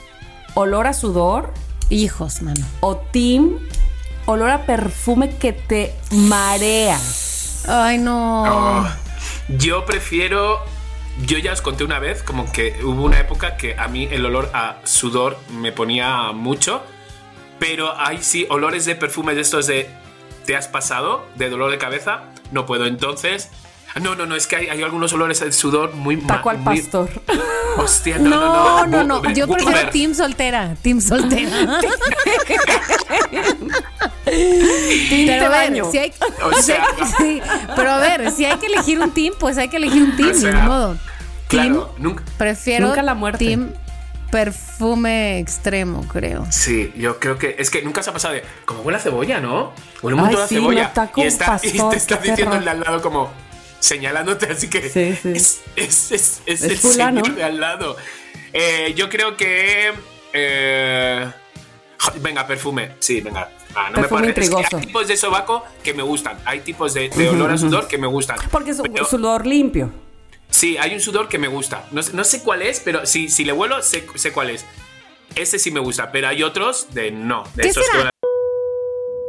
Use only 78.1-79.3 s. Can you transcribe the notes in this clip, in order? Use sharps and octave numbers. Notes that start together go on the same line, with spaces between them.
B4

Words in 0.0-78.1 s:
olor a sudor Hijos, mano. o team olor a perfume que te marea. Ay, no. Oh, yo prefiero. Yo ya os conté una vez, como que hubo una época que a mí el olor a sudor me ponía mucho. Pero hay sí olores de perfume de estos de. ¿Te has pasado? De dolor de cabeza. No puedo. Entonces. No, no, no, es que hay, hay algunos olores de sudor muy. Taco al muy- pastor. Hostia, no, No, no, no, no. no. Yo prefiero Boomer. team soltera. Team soltera. Team Pero a ver, si hay, O sea- sí, pero a ver, si hay que elegir un team, pues hay que elegir un team, O sea, modo. Claro, Team, nunca. prefiero Nunca la muerte. team perfume extremo, creo. Sí, yo creo que es que nunca se ha pasado de como huele a cebolla, ¿no? Huele montón a sí, cebolla. y, está, y pastor, te está diciendo el de al lado como señalándote, así que Sí, sí. es, es, es, es Es el fulano. señor de al lado. Eh, yo creo que eh, venga, perfume. Sí, venga. Ah, no Perfume me puedo- es que hay tipos de sobaco que me gustan. Hay tipos de, de olor a sudor que me gustan. Porque es un Pero- sudor limpio. Sí, hay un sudor que me gusta. No, sé- no sé cuál es, pero si, si le huelo, sé, sé cuál es. Ese sí me gusta, pero hay otros de no. De ¿Qué esos que será?